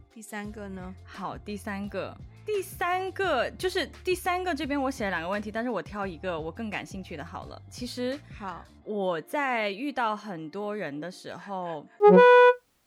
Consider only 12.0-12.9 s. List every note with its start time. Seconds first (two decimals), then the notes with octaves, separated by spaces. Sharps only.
12.03 G#4
12.10 F#3
12.16 B4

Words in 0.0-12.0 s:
第三个呢？好，第三个，第三个就是第三个这边我写了两个问题，但是我挑一个我更感兴趣的好了。其实，好，我在遇到很多人的时候，